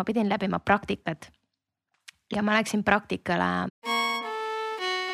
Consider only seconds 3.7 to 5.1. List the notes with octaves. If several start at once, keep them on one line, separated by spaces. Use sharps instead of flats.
A#3 C#6
A4
F#4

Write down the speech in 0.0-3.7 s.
pidin läbima praktikat ja ma läksin praktikale